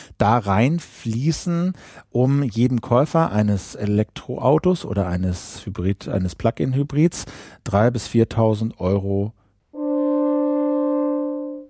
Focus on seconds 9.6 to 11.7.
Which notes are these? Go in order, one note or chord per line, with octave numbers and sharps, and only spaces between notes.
D4 C5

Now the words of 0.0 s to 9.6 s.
da reinfließen, um jedem Käufer eines Elektroautos oder eines Hybrid, eines Plug-in-Hybrids drei bis 4.000 Euro